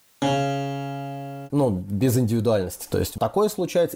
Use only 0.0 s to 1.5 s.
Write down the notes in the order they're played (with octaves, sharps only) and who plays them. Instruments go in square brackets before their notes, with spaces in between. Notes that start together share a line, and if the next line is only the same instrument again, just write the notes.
[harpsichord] C#3